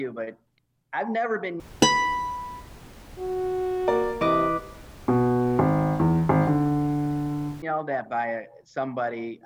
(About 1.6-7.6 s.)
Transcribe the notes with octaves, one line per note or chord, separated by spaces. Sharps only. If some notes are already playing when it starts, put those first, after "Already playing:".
B5
F#4
A#3 A#4 D5
C3 E3 B4 D#5 D6
B2
G#1
E2
G#1
D3